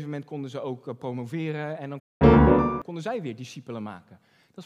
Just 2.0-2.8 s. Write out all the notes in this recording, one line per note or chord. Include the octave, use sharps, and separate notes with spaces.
D2 C#3 F3 A#3 A4
D2 B3
F#3 A#3 B3 D4
D6